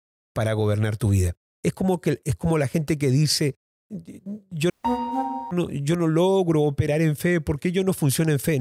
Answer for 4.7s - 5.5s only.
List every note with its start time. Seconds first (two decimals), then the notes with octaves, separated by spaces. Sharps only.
4.84 B3 A#5
5.12 C4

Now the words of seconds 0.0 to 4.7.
para gobernar tu vida. Es como, que, es como la gente que dice, yo